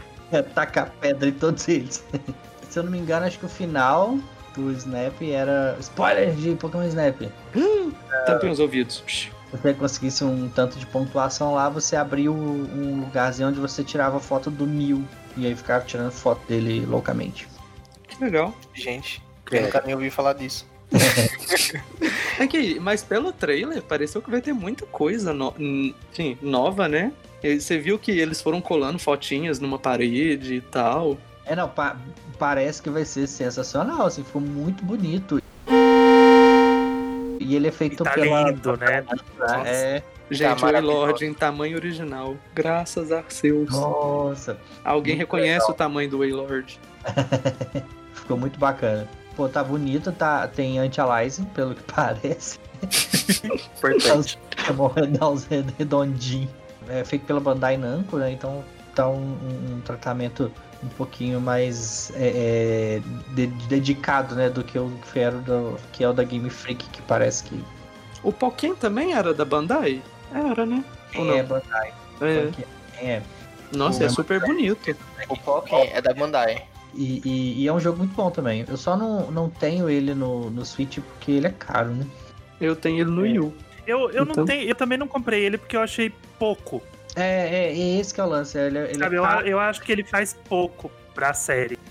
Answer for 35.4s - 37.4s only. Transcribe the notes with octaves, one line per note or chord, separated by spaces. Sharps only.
C4 A#4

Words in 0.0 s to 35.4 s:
É, tacar pedra em todos eles. Se eu não me engano, acho que o final do Snap era. Spoiler de Pokémon Snap. Tampem os ouvidos. Se você conseguisse um tanto de pontuação lá, você abriu um lugarzinho onde você tirava foto do Mil. E aí ficava tirando foto dele loucamente. Que legal. Gente, eu nunca nem ouvi falar disso. É que, mas pelo trailer, pareceu que vai ter muita coisa no, sim, nova, né? E Você viu que eles foram colando fotinhas numa parede e tal. É, não, pa- parece que vai ser sensacional, assim, ficou muito bonito.